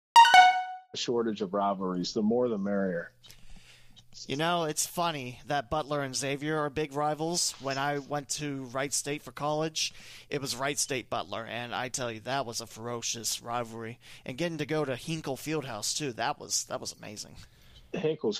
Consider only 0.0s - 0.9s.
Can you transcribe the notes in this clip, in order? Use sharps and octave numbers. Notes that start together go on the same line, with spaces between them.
A#5
F#6
F#5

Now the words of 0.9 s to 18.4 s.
shortage of rivalries. The more, the merrier. You know, it's funny that Butler and Xavier are big rivals. When I went to Wright State for college, it was Wright State Butler, and I tell you, that was a ferocious rivalry. And getting to go to Hinkle Fieldhouse too, that was that was amazing. Hinkle's